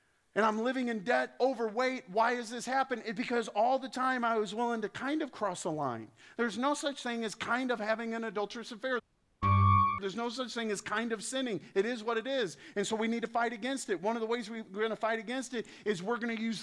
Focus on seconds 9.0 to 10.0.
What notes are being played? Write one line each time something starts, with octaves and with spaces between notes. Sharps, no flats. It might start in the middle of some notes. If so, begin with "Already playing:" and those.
G2 C#6 D6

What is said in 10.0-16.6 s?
There's no such thing as kind of sinning. It is what it is. And so we need to fight against it. One of the ways we're going to fight against it is we're going to use